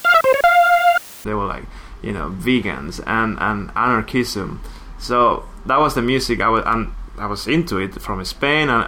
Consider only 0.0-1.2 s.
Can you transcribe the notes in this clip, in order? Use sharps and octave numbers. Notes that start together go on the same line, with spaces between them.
F5
E5
C5
C#5
F5